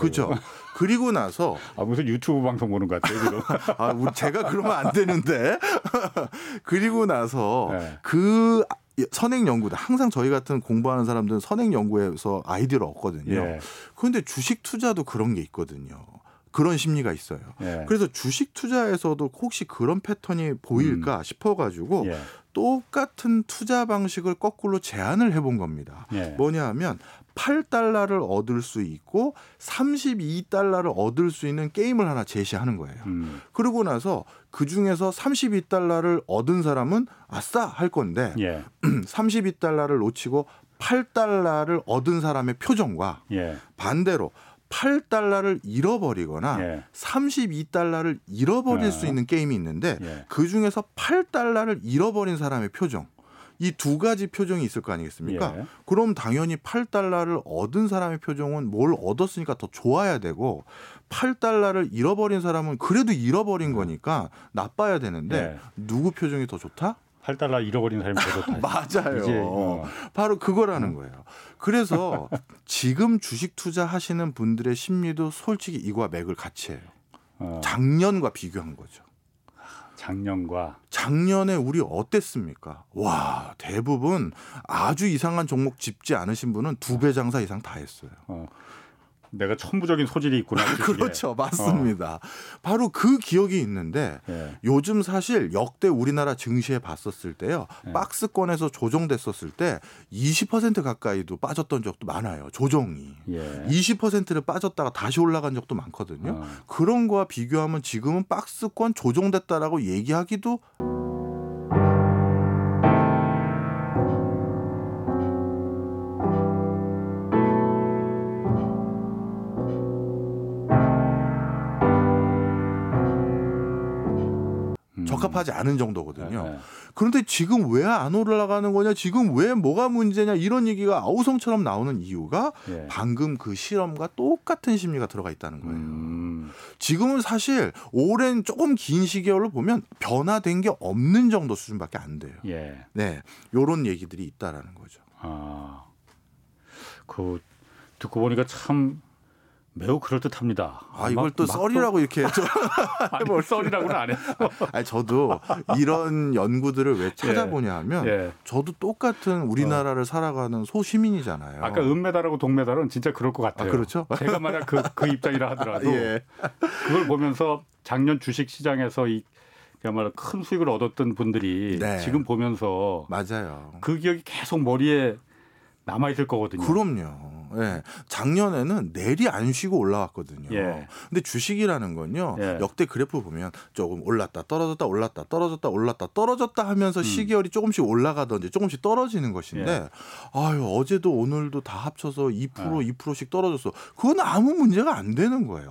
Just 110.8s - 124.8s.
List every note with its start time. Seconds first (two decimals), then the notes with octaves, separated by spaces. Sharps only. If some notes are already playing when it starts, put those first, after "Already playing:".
Already playing: D#2 D#3 F#3 B3
111.71 G1 G2 D#3 G3
112.83 C3 D#3 A3 E4 A4
113.95 A1 G2 D#3 F#3 C4
115.07 F#2 F#3 C4 F#4
116.20 G2 E3 G3
117.32 B2 F#3 A3 E4 A4
118.44 A1 A2 G3
119.56 B1 B2 F#3 C4
120.68 C2 C3 D#3 A3 D#4
121.81 G2 D#3 G3 B3
122.92 C2 B2 F#3 C4 F#4
124.05 G1 G2 F#3 A3 E4